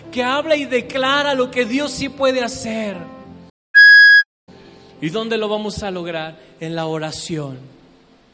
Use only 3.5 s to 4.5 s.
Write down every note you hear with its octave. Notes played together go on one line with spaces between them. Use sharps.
G#6